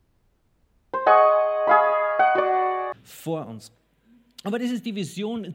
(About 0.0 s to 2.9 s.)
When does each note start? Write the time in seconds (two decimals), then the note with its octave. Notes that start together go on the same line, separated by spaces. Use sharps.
0.94 C5
1.06 G#4 D#5 F#5 C#6
1.67 G#4 F5 B5
2.19 F#5
2.35 F#4 D5